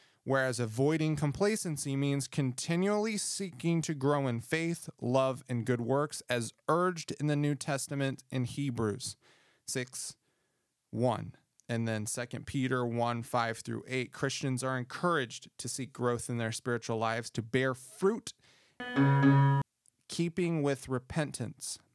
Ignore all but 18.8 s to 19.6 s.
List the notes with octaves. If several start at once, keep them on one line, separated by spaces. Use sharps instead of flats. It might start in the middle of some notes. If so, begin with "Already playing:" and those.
Already playing: B3
C#3
C#3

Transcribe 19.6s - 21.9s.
keeping with repentance.